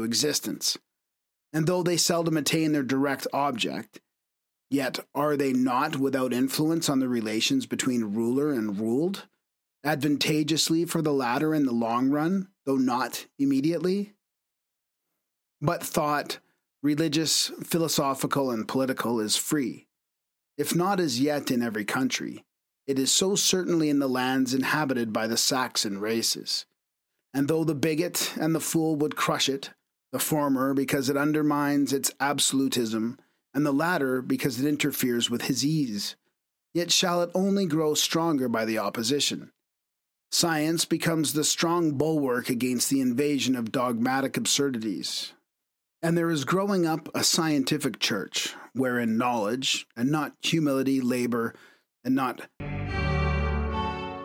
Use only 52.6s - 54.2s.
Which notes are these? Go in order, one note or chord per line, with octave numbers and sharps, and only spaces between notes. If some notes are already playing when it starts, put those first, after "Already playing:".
Already playing: G1 G2 D3
D2 D3 F#3 G4
F#2 F#3 F#4 A4